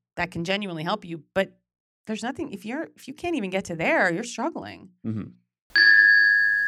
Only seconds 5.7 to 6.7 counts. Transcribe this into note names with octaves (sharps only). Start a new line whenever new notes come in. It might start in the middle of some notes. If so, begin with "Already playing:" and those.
G#6 A6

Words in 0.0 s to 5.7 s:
that can genuinely help you but there's nothing if you're if you can't even get to there you're struggling hmm